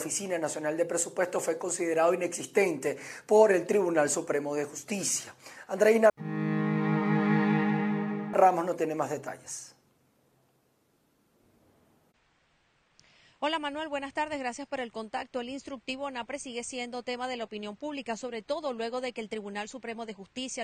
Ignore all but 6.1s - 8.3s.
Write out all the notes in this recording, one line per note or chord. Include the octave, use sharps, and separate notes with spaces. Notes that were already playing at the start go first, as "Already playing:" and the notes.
D#3 G#3